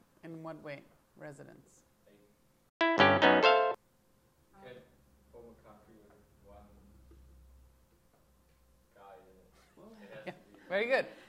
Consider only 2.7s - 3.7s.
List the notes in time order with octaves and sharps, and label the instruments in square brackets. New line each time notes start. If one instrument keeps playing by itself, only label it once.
[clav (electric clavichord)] E4
G1 G2 C#4 G4
F#2 B3 C#4 D#4
A4 C5 E5 F5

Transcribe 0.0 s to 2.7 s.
in what way? Residence.